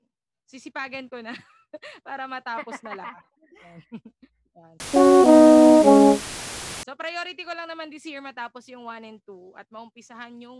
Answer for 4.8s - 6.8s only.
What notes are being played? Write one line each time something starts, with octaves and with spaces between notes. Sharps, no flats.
C#4 F#4
B3 D#4
G#3 C#4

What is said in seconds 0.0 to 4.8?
Sisipagan ko na para matapos na. Yan.